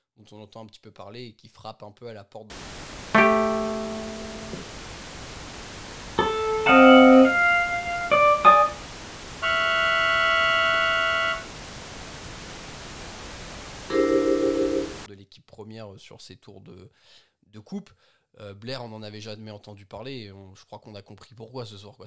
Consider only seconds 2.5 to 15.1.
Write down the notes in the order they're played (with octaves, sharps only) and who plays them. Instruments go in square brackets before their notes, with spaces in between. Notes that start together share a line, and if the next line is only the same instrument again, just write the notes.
[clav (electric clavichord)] A3 G4
[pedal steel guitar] A4
C4 D#5 F5 F#5 A5
F5
D5
D5 G#5 D#6
[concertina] E5 C#6 F6 F#6
[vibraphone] D4 E4 G4 G#4 A#4 C5